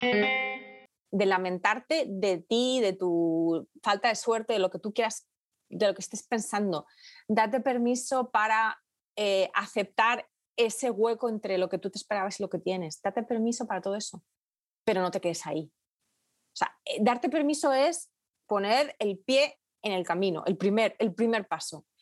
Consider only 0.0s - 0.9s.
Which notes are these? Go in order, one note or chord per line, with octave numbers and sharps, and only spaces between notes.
B3
G#3
C4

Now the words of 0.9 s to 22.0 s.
de lamentarte de ti, de tu falta de suerte, de lo que tú quieras, de lo que estés pensando. Date permiso para eh, aceptar ese hueco entre lo que tú te esperabas y lo que tienes. Date permiso para todo eso, pero no te quedes ahí. O sea, eh, darte permiso es poner el pie en el camino, el primer, el primer paso